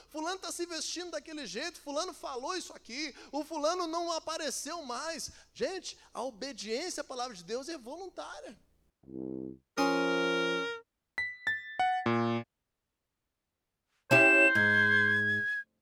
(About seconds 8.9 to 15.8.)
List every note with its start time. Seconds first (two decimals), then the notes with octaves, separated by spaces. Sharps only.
9.05 C2
9.78 F3 C#4 A#4 C6 D#6
11.18 B6
11.47 A6
11.79 F#5
12.06 A#2
14.11 C#4 E4 G4 C5 E7
14.55 G#2 G#6